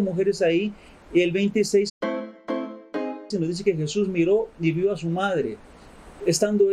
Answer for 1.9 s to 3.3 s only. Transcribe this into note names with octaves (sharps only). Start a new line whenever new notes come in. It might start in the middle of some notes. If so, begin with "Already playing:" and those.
A3 C4 E4 C5
A3 C4 E4 C5
C4 D#4 G#4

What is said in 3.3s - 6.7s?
se nos dice que Jesús miró y vio a su madre estando